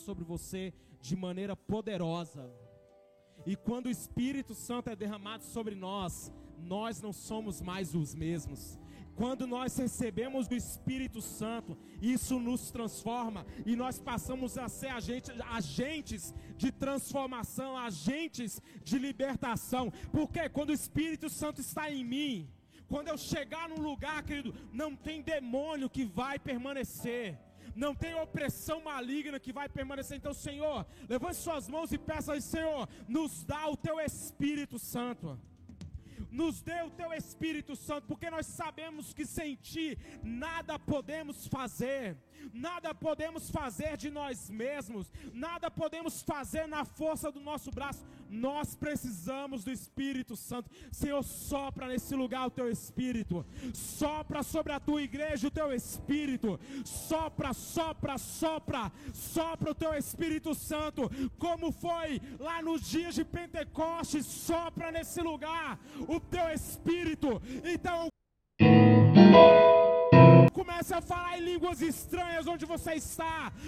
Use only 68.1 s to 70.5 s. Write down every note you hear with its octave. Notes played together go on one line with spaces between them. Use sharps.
A2 D#3 B3
G3 A3 D#4 F4 G4
G#4 B4 E5 B5
C3 E3 F3 E4 A#4 B4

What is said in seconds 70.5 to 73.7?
comece a falar em línguas estranhas onde você está,